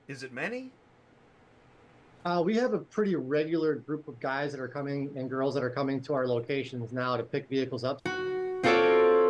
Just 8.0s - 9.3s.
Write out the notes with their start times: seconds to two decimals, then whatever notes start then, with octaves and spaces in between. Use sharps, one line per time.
8.05 F#4
8.63 C4 F4 F#4 A4 C#5 D5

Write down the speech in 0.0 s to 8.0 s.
Is it many? Uh, we have a pretty regular group of guys that are coming and girls that are coming to our locations now to pick vehicles up.